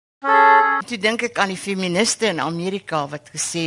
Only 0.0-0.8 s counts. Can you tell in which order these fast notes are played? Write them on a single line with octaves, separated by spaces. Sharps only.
C#4 A4 G#4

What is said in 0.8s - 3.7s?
toe dink ek aan die feministe in Amerika wat gesê